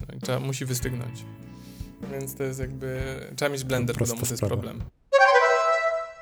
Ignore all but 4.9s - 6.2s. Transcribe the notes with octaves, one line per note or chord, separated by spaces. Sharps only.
C#5
G5
C6
B4
E5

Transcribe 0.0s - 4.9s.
No i trzeba, musi wystygnąć. Więc to jest jakby... Trzeba mieć blender w Prosta domu, to jest problem.